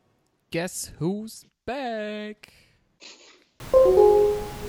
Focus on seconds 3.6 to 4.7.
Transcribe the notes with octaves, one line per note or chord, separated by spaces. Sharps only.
C5
F#4
G#4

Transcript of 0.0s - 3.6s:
Guess who's back?